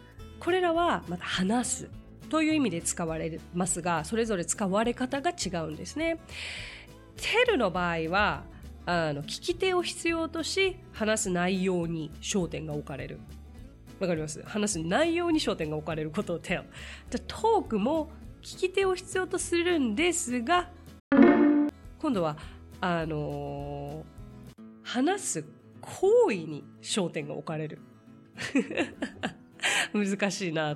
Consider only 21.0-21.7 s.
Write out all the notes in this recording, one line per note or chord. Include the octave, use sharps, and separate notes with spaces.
C#4
A#3
F4
D4